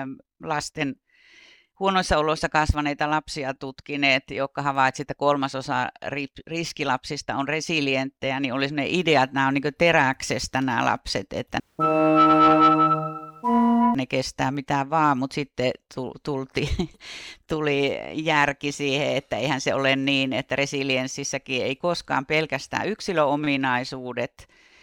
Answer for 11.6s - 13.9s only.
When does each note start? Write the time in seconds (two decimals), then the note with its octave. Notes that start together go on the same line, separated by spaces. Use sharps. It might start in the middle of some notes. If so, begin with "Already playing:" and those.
11.80 D#3 E6
13.44 A#3 B5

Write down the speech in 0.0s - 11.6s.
lasten huonoissa oloissa kasvaneita lapsia tutkineet, jotka havaitsivat, että kolmasosa riskilapsista on resilienttejä, niin oli ne idea, että nämä on niin teräksestä nämä lapset, että